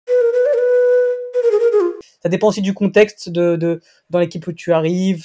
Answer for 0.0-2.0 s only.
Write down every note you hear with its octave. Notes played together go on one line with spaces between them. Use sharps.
B4
A#4
B4
D5
A#4
B4
B4
A#4
G#4
A#4
G#4
F4